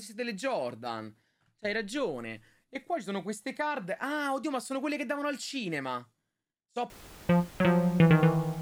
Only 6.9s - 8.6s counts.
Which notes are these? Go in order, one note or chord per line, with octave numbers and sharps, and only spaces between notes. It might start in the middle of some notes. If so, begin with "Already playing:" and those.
F3
F#3
F3
E3
D#3
E3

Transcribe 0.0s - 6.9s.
le stesse delle Jordan. Hai ragione. E qua ci sono queste card. Ah, oddio, ma sono quelle che davano al cinema. Sono